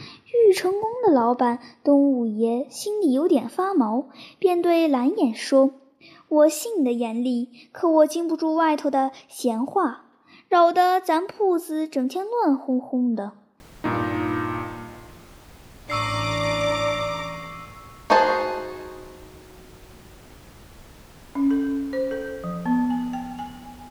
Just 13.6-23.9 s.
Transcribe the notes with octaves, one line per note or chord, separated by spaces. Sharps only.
G2 A#2 D#4
A1 A2 D4 A#5 C#6 D6 E6 C7
D#4 F#4 G#4 C5 A5
C#4
A4
C5
A4
F3
B3
G#5
G5
G#5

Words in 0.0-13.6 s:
玉成宫的老板东五爷心里有点发毛，便对蓝眼说：“我信你的眼力，可我经不住外头的闲话，扰得咱铺子整天乱哄哄的。”